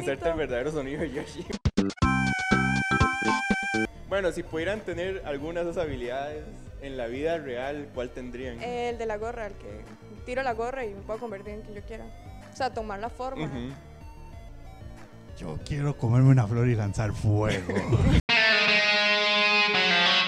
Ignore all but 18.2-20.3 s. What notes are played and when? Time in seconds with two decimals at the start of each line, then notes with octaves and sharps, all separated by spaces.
18.30 A#3
18.37 A3
18.52 G#3
18.68 G#3
19.75 F#3
19.90 F3
20.06 F#3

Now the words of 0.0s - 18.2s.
Inserta el verdadero sonido de Yoshi. Bueno, si pudieran tener algunas de esas habilidades en la vida real, ¿cuál tendrían? El de la gorra, el que tiro la gorra y me puedo convertir en quien yo quiera. O sea, tomar la forma. Yo quiero comerme una flor y lanzar fuego.